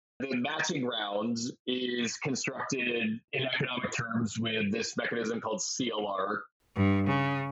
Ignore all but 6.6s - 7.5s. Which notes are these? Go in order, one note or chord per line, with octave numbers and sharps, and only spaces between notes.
G2
C#3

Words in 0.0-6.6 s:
The matching round is constructed in economic terms with this mechanism called CLR,